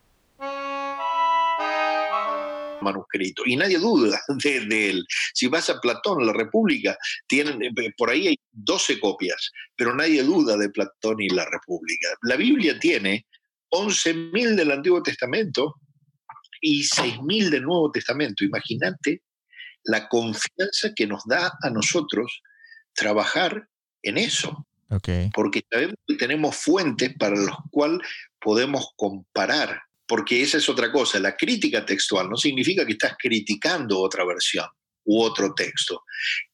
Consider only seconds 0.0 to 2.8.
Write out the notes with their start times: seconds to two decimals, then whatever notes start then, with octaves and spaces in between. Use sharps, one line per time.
0.41 C#4 C#5
0.99 E5 B5
1.59 D#4 G#4 G5
2.12 G#3 E5 C#6
2.26 D4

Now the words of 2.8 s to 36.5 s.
manuscrito y nadie duda de, él. Si vas a Platón, la República, tienen, eh, por ahí hay 12 copias, pero nadie duda de Platón y la República. La Biblia tiene 11.000 del Antiguo Testamento y 6.000 del Nuevo Testamento. Imagínate la confianza que nos da a nosotros trabajar en eso. Porque sabemos que tenemos fuentes para las cuales podemos comparar. Porque esa es otra cosa. La crítica textual no significa que estás criticando otra versión u otro texto.